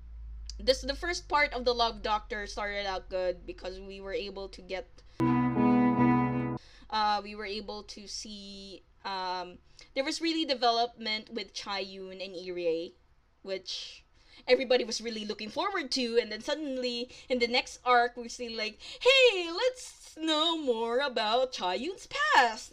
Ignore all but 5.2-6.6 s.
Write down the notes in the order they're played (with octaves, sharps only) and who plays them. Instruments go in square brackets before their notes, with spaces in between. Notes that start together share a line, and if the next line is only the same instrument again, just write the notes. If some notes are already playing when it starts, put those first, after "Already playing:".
Already playing: [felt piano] C2 [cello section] B3
[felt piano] G#3 [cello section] B3
[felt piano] C2 [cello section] B3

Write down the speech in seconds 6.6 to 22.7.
uh we were able to see um there was really development with Chayun and Irei which everybody was really looking forward to. And then suddenly in the next arc we see like hey let's know more about Chayun's past.